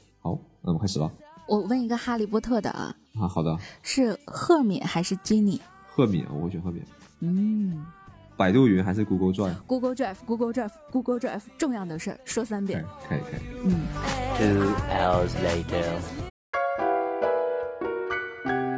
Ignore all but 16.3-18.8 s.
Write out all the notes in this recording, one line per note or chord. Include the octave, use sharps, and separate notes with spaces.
C#5 F5 C#6 F6 G#6 C7
E4 G4 B4 F5 F#5
A#4 B4 D5 E5 G#5 B5
F#4 A#4
D6 F#6 B6 C#7
C3 G4 F#5 G#6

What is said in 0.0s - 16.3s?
好，那我们开始吧。我问一个哈利波特的啊，啊，好的，是赫敏还是基尼？赫敏，我会选赫敏。嗯 百度云还是 Google Drive？，Google Drive，Google Drive，Google Drive，重要的事儿说三遍。，可以，可以。嗯，Two hours later.